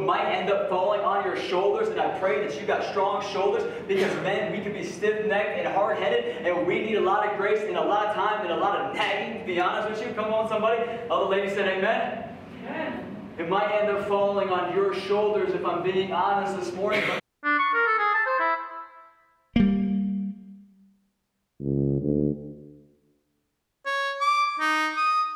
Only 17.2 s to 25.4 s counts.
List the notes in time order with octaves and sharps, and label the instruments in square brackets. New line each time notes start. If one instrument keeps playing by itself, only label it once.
[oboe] D4
C#6
A#4
A4
G#4
A5
C5
E4
[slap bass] G3 A#3
[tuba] C#2
D2
[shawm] C#5
D6
D#4
D#6